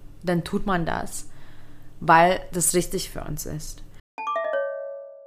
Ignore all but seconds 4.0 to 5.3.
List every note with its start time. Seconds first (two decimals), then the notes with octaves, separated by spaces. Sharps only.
4.18 A5
4.27 D6
4.36 E5
4.44 D#5
4.53 C#5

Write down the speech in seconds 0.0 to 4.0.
dann tut man das weil das richtig für uns ist.